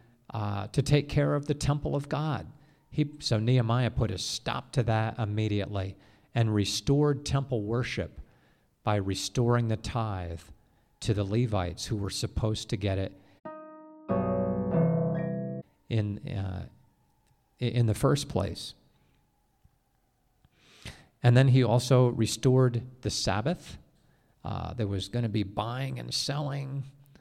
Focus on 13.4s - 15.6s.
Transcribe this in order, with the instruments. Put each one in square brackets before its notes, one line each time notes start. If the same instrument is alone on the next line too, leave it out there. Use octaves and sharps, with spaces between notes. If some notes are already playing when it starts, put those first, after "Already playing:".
[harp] D#4
B1 G2 C#5 D#6
G1 C3 E3
G#6 A#6 D7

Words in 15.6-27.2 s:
in, uh, in the first place. And then he also restored the Sabbath. Uh, there was going to be buying and selling.